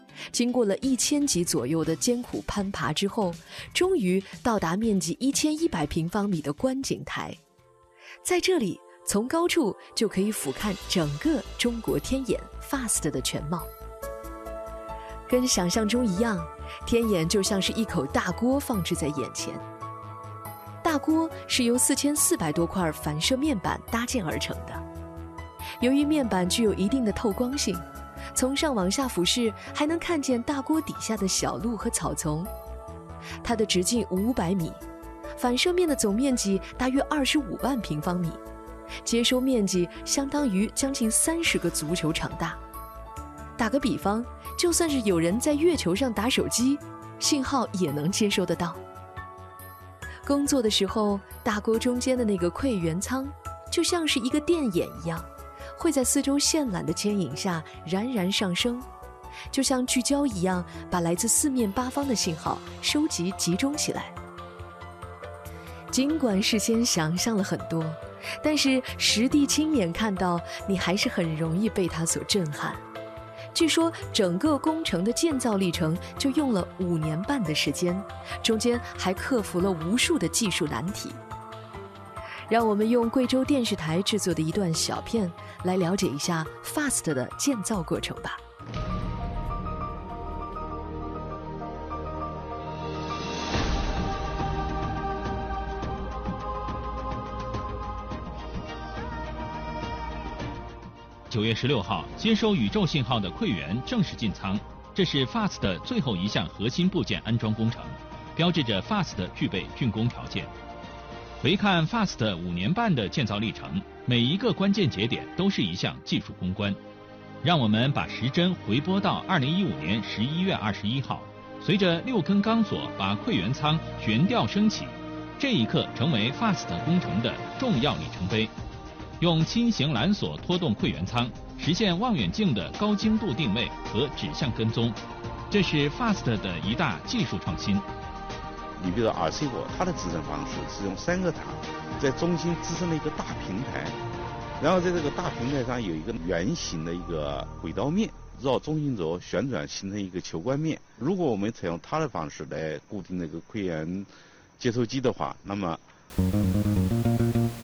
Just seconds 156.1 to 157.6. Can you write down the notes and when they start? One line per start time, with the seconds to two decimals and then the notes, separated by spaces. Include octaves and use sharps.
156.18 F#2
156.33 G#2
156.43 F#2
156.54 G#2
156.65 G#2
156.76 F#2
156.91 A#2
157.05 A#2
157.20 A#2
157.35 A#2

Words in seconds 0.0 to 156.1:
经过了一千级左右的艰苦攀爬之后，终于到达面积一千一百平方米的观景台。在这里，从高处就可以俯瞰整个中国天眼 FAST 的全貌。跟想象中一样，天眼就像是一口大锅放置在眼前。大锅是由四千四百多块反射面板搭建而成的。由于面板具有一定的透光性，从上往下俯视，还能看见大锅底下的小路和草丛。它的直径五百米，反射面的总面积大约二十五万平方米，接收面积相当于将近三十个足球场大。打个比方，就算是有人在月球上打手机，信号也能接收得到。工作的时候，大锅中间的那个馈源舱，就像是一个电眼一样，会在四周线缆的牵引下冉冉上升，就像聚焦一样，把来自四面八方的信号收集集中起来。尽管事先想象了很多，但是实地亲眼看到，你还是很容易被它所震撼。据说整个工程的建造历程就用了五年半的时间，中间还克服了无数的技术难题。让我们用贵州电视台制作的一段小片 来了解一下 FAST 的建造过程吧。九月十六号，接收宇宙信号的馈源正式进仓，这是 FAST 的最后一项核心部件安装工程，标志着 FAST 具备竣工条件。回看 FAST 五年半的建造历程，每一个关键节点都是一项技术攻关。让我们把时针回拨到二零一五年十一月二十一号，随着六根钢索把馈源舱悬吊升起，这一刻成为 FAST 工程的重要里程碑。用轻型缆索拖动馈源舱，实现望远镜的高精度定位和指向跟踪，这是 FAST 的一大技术创新。你比如说 RC 火，它的支撑方式是用三个塔 在中心支撑了一个大平台，然后在这个大平台上有一个圆形的一个轨道面，绕中心轴旋转形成一个球冠面。如果我们采用它的方式来固定那个馈源接收机的话，那么